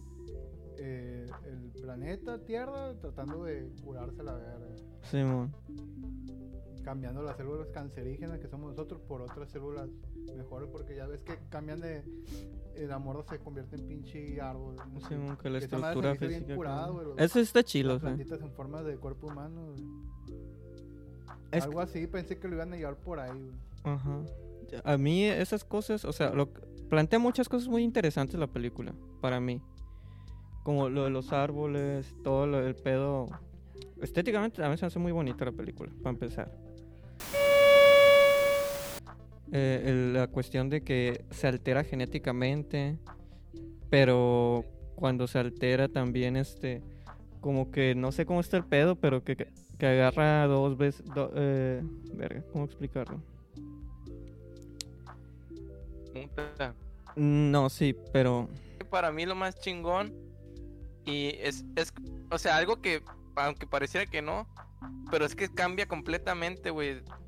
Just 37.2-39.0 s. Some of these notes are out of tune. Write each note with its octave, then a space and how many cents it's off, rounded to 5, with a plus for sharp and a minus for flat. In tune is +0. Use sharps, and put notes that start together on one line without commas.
C#5 +35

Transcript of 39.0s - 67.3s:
Eh, el- la cuestión de que se altera genéticamente, pero cuando se altera también, este, como que no sé cómo está el pedo, pero que, que, que agarra dos veces. do- eh, verga, ¿cómo explicarlo? Puta. No, sí, pero. Para mí lo más chingón y es, es, o sea, algo que, aunque pareciera que no, pero es que cambia completamente, güey,